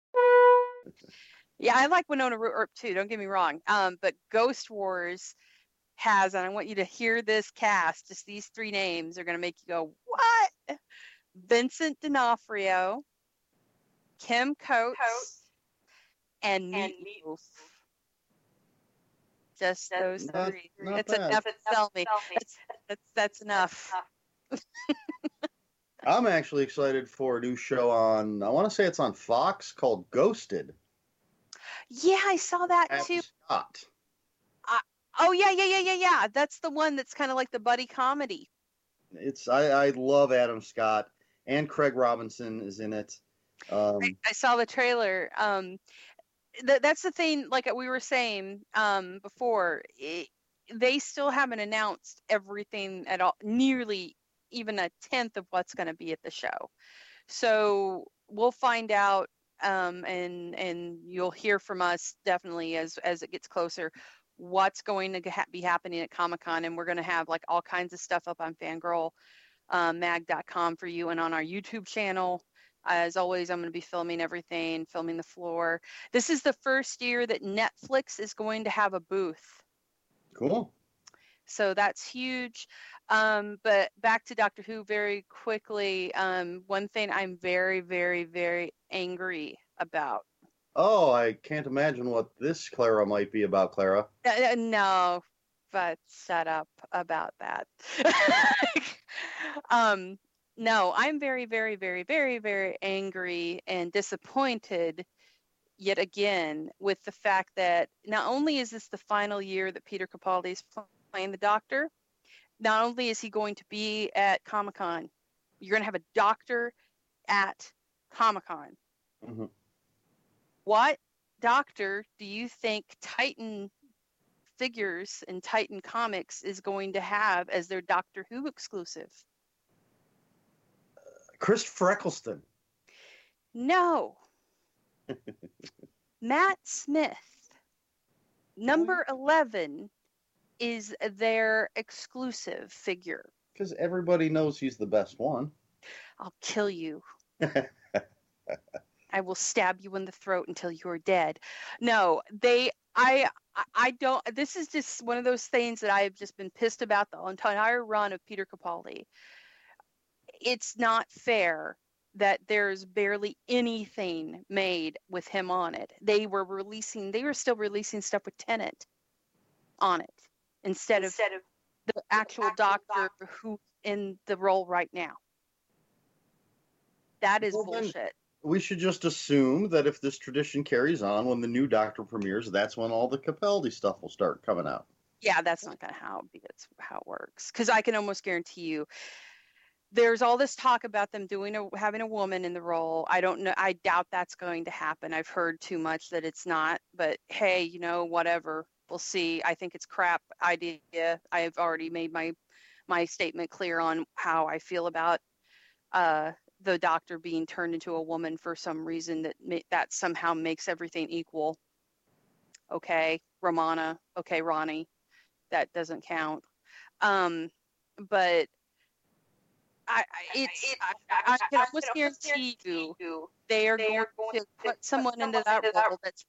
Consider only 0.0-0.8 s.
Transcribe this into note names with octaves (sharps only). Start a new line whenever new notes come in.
B4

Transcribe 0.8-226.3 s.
yeah, I like Wynonna Earp too. Don't get me wrong. Um, but Ghost Wars has, and I want you to hear this cast. Just these three names are going to make you go, "What?" Vincent D'Onofrio, Kim Coates, and Meatloaf. Just those Not- three. not That's bad. enough to sell me. That's, that's that's enough. I'm actually excited for a new show on. I want to say it's on Fox called Ghosted. Yeah, I saw that Adam too. Scott. Oh yeah, yeah, yeah, yeah, yeah. That's the one that's kind of like the buddy comedy. It's I, I love Adam Scott and Craig Robinson is in it. Um, I, I saw the trailer. Um, th- that's the thing. Like we were saying um, before, it, they still haven't announced everything at all. Nearly even a tenth of what's going to be at the show. So we'll find out, um, and and you'll hear from us definitely as as it gets closer. What's going to ha- be happening at Comic Con, and we're going to have like all kinds of stuff up on Fangirl um, mag.com for you and on our YouTube channel. As always, I'm going to be filming everything, filming the floor. This is the first year that Netflix is going to have a booth. cool. So that's huge. Um, but back to Doctor Who very quickly. Um, one thing I'm very, very, very angry about. Oh, I can't imagine what this Clara might be about, Clara. Uh, uh, no, but shut up about that. um, no, I'm very, very, very, very, very angry and disappointed yet again with the fact that not only is this the final year that Peter Capaldi is playing the Doctor, not only is he going to be at Comic Con, you're going to have a Doctor at Comic Con. Mhm. What Doctor do you think Titan figures in Titan Comics is going to have as their Doctor Who exclusive? Christopher Eccleston. No. Matt Smith, number 11, is their exclusive figure. Because everybody knows he's the best one. I'll kill you. I will stab you in the throat until you are dead. No, they I I- I don't this is just one of those things that I've just been pissed about the entire run of Peter Capaldi. It's not fair that there's barely anything made with him on it. They were releasing they were still releasing stuff with Tennant on it instead, of of the actual doctor who's in the role right now. That is Well, then- bullshit. We should just assume that if this tradition carries on, when the new Doctor premieres, that's when all the Capaldi stuff will start coming out. Yeah, that's not gonna how that's how it works. Because I can almost guarantee you, there's all this talk about them doing a having a woman in the role. I don't know. I doubt that's going to happen. I've heard too much that it's not. But hey, you know, whatever. We'll see. I think it's crap idea. I've already made my my statement clear on how I feel about uh, the doctor being turned into a woman for some reason that ma- that somehow makes everything equal. Okay, Romana. Okay, Ronnie that doesn't count. Um, but I, I it's I, I can almost guarantee you they are going to put someone into that role that's